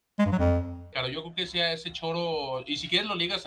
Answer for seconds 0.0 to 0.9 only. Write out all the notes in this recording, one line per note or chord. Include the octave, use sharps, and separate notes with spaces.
G#3
G2
F#3
F2